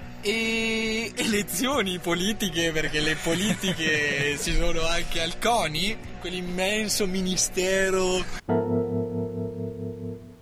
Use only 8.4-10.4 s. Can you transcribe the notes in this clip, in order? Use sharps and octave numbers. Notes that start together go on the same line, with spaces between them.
G#2 F3 B3 A4 A#4 E5